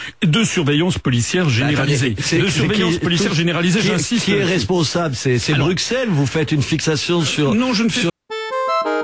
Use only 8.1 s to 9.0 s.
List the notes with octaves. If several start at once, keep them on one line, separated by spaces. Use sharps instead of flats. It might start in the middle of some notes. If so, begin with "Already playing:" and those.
A4 A5
C5
E5 C6 E6
D#4 G#4 A#4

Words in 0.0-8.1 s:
de surveillance policière généralisée. Attendez, de surveillance qui, policière tout, généralisée, qui, j'insiste. Qui est responsable C'est Bruxelles Vous faites une fixation sur, non, je ne fais sur